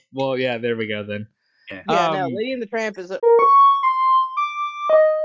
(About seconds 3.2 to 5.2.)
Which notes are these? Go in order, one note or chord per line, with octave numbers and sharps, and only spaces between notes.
A#4
C#6
C6
D6
D#5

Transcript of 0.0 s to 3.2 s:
well, yeah, there we go then. Yeah. Yeah, no, Um, Lady and the Tramp is